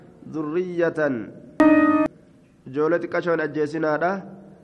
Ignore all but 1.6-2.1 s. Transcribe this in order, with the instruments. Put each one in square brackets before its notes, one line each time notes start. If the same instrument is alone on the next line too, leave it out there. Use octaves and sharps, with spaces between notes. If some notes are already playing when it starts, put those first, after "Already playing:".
Already playing: [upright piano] D4 D#4 D5 D#5